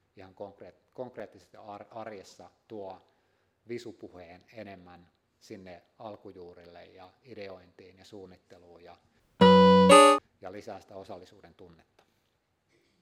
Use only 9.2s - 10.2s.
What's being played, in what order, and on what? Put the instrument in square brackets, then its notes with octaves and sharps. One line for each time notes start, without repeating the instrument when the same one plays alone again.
[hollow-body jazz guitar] F#2 [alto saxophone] B4
[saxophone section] D4 G#4 C#5